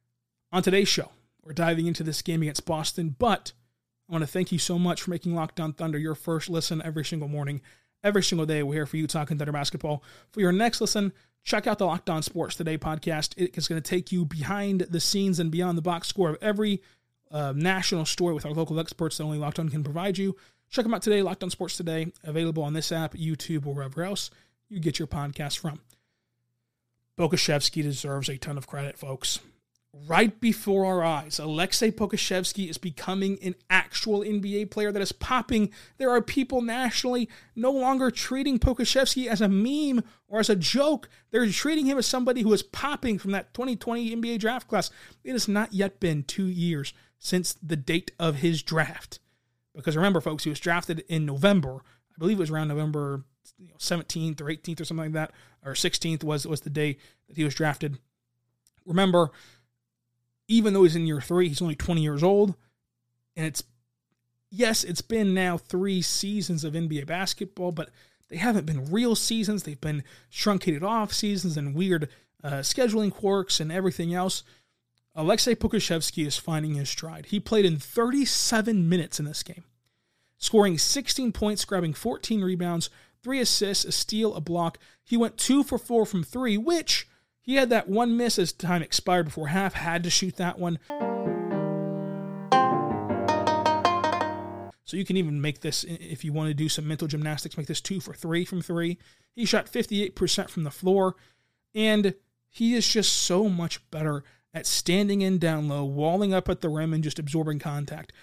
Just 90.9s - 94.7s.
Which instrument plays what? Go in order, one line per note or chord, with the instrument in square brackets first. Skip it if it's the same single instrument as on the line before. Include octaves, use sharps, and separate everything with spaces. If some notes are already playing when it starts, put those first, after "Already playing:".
Already playing: [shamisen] D4
[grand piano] G3 A#3
F3 G#3
D#3 G3
[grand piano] F3 G#3 [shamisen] C4
[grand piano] C3
A#2 D3
G#2
G2 A#2
[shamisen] D#4
D#4
D#4
F4
D#4
F4
D#4